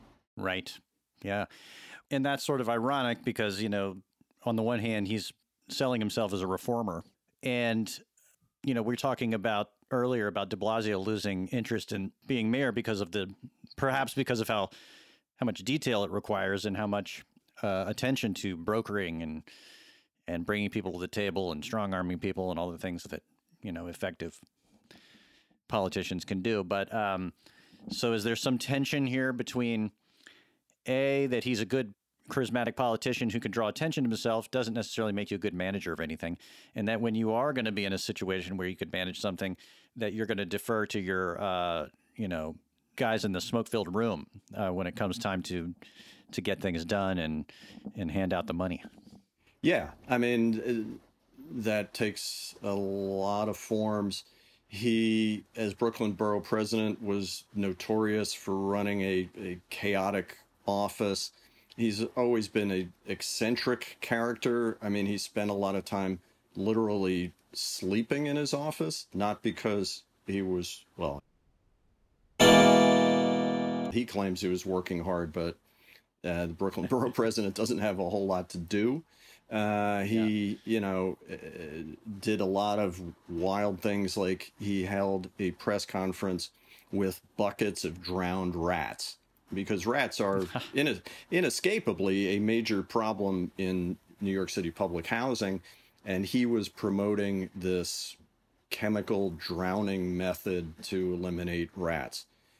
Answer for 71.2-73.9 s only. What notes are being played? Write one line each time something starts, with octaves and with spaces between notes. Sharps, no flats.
B2 E3 G#3 A#3 D5 A5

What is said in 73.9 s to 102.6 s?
He claims he was working hard, but uh, the Brooklyn Borough President doesn't have a whole lot to do. Uh, he, yeah. you know, uh, did a lot of wild things, like he held a press conference with buckets of drowned rats because rats are in inescapably a major problem in New York City public housing. And he was promoting this chemical drowning method to eliminate rats.